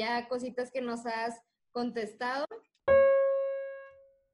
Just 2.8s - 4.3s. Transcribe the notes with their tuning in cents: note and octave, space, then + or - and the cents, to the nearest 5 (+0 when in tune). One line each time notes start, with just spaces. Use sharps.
C#5 -30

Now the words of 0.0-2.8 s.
ya cositas que nos has contestado.